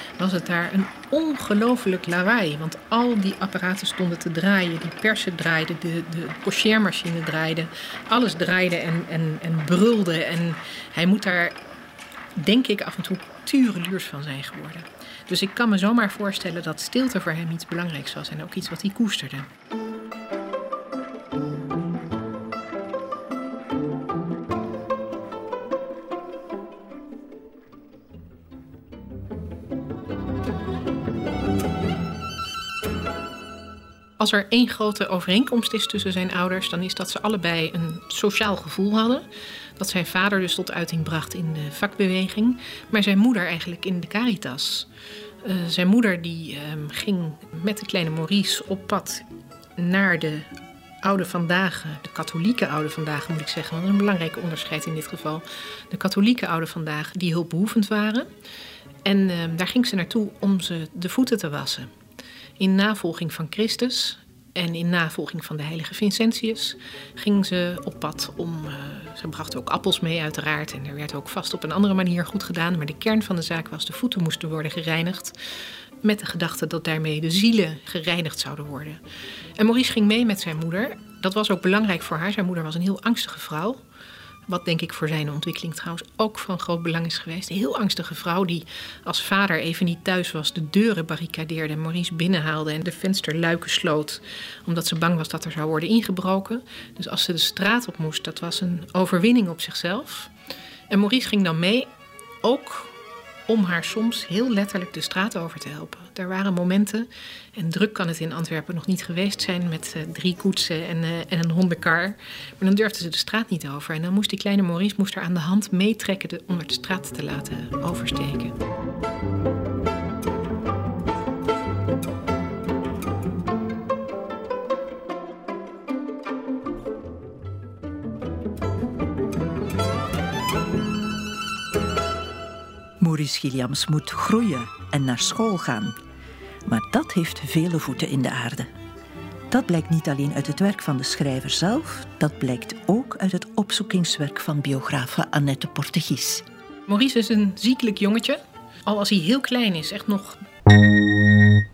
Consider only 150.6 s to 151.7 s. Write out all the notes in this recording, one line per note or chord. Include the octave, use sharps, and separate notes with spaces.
G#2 A#6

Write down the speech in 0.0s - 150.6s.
was het daar een ongelooflijk lawaai. Want al die apparaten stonden te draaien, die persen draaiden, de, de draaide. Alles draaide en, en, en brulde. En hij moet daar, denk ik, af en toe tureluurs van zijn geworden. Dus ik kan me zomaar voorstellen dat stilte voor hem iets belangrijks was en ook iets wat hij koesterde. Als er één grote overeenkomst is tussen zijn ouders, dan is dat ze allebei een sociaal gevoel hadden. Dat zijn vader dus tot uiting bracht in de vakbeweging, maar zijn moeder eigenlijk in de caritas. Uh, zijn moeder die um, ging met de kleine Maurice op pad naar de oude vandaag, de katholieke oude vandaag moet ik zeggen, want een belangrijk onderscheid in dit geval. De katholieke oude vandaag die hulpbehoevend waren. En uh, daar ging ze naartoe om ze de voeten te wassen in navolging van Christus en in navolging van de heilige Vincentius ging ze op pad om. Uh, ze bracht ook appels mee, uiteraard. En er werd ook vast op een andere manier goed gedaan. Maar de kern van de zaak was: de voeten moesten worden gereinigd. Met de gedachte dat daarmee de zielen gereinigd zouden worden. En Maurice ging mee met zijn moeder. Dat was ook belangrijk voor haar. Zijn moeder was een heel angstige vrouw. Wat denk ik voor zijn ontwikkeling trouwens ook van groot belang is geweest. Een heel angstige vrouw die als vader even niet thuis was, de deuren barricadeerde, Maurice binnenhaalde en de vensterluiken sloot, omdat ze bang was dat er zou worden ingebroken. Dus als ze de straat op moest, dat was een overwinning op zichzelf. En Maurice ging dan mee, ook om haar soms heel letterlijk de straat over te helpen. Er waren momenten, en druk kan het in Antwerpen nog niet geweest zijn met uh, drie koetsen en, uh, en een hondenkar. Maar dan durfde ze de straat niet over. En dan moest die kleine Maurice moest haar aan de hand meetrekken de, om haar de straat te laten oversteken. Maurice Gilliams moet groeien en naar school gaan. Maar dat heeft vele voeten in de aarde. Dat blijkt niet alleen uit het werk van de schrijver zelf, dat blijkt ook uit het opzoekingswerk van biografe Annette Portegies. Maurice is een ziekelijk jongetje. Al als hij heel klein is, echt nog